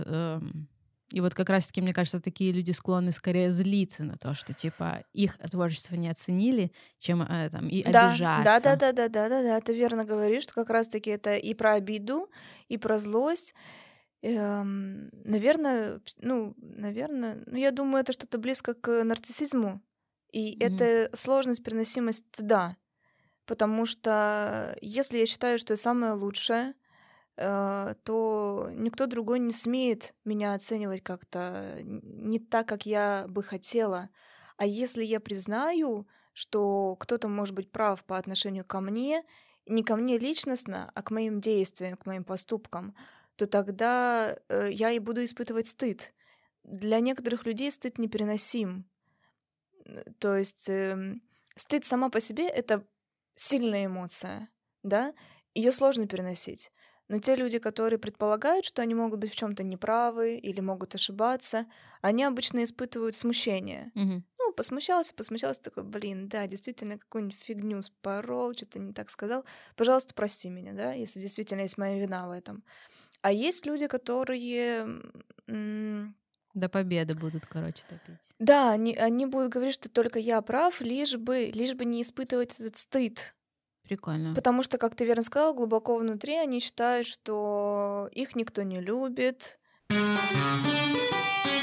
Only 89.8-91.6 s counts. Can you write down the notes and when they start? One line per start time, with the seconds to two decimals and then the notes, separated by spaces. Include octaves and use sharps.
89.91 G#3
90.16 G4
90.35 C#3
90.65 D4
90.95 B4
91.12 G4
91.45 C#4